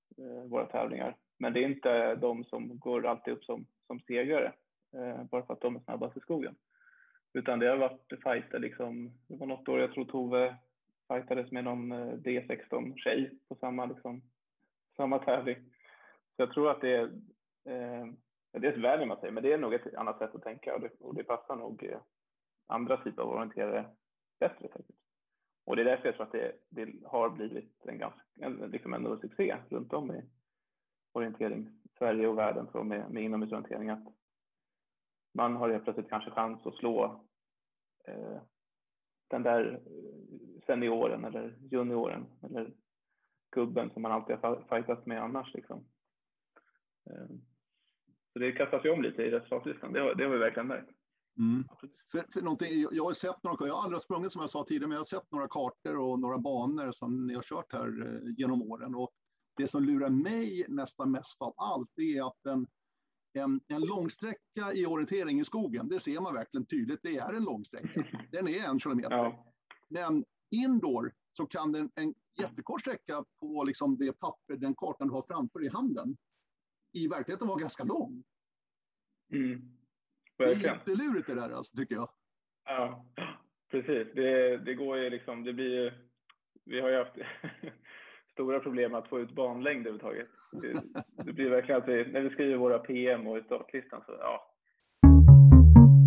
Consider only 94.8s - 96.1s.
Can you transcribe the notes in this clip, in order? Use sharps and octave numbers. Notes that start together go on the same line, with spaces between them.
D#2 C#4
C#3
D#2 C4
C#3 A#3